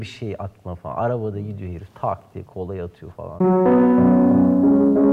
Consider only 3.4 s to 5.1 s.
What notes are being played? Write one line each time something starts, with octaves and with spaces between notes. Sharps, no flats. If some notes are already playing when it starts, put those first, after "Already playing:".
Already playing: F#3
B3
F#2
F#2
G#3 C#4
G#3 C#4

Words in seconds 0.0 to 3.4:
bir şey atma falan. Arabada gidiyor herif tak diye kolay atıyor falan